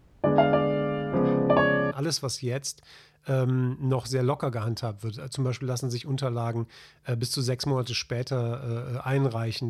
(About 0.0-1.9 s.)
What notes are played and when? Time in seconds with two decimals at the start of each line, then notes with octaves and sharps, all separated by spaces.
0.24 D3 G#3 B3 D5
0.38 F5
0.53 D5
1.12 C#3 F3 G#3 B3
1.50 D5
1.57 C#5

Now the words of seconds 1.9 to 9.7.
Alles, was jetzt ähm, noch sehr locker gehandhabt wird. Zum Beispiel lassen sich Unterlagen äh, bis zu sechs Monate später äh, einreichen.